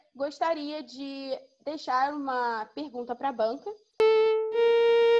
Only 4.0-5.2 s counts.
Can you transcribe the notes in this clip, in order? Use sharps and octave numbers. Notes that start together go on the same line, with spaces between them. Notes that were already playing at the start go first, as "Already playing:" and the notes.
Already playing: A4
A#4